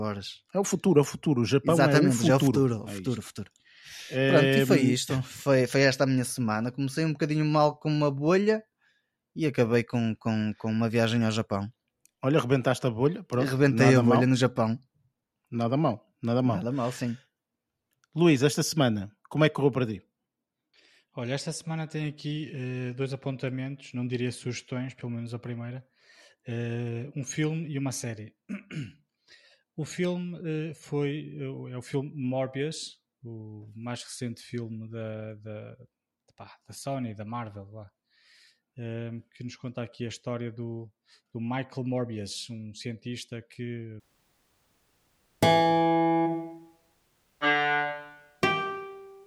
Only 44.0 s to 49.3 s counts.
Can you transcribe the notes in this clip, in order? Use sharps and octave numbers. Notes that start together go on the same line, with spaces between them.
E3
D3
G4